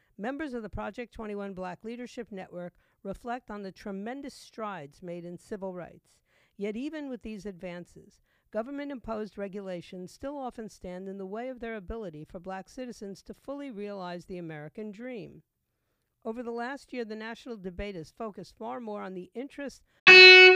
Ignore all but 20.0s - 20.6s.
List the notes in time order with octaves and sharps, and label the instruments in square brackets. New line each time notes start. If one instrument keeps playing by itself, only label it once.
[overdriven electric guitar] F#4